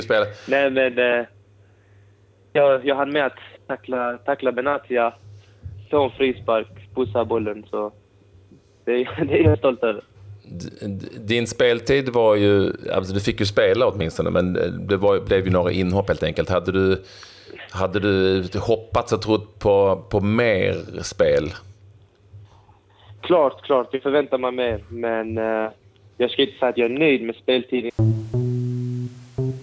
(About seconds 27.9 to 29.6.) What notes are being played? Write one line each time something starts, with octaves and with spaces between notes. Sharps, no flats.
A2
B2
C3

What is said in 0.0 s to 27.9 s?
ju spela. Nej, men eh, jag, jag hann med att tackla, tackla Benatia, få en frispark, pussa bollen, så det, det är jag stolt över. Din speltid var ju, alltså du fick ju spela åtminstone, men det var, blev ju några inhopp helt enkelt. Hade du, hade du hoppats och trott på, på mer spel? Klart, klart. Jag förväntar mig mer. Men eh, jag ska inte säga att jag är nöjd med speltiden